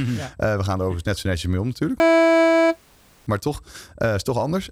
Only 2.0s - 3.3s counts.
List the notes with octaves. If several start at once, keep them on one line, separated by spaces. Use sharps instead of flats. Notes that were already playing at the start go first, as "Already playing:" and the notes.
Already playing: E4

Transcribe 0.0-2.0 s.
Eh, we gaan er overigens net zo netjes mee om natuurlijk.